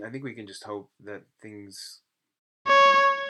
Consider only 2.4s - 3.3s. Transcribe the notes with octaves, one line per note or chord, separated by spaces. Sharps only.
C#5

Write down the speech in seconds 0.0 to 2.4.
I think we can just hope that things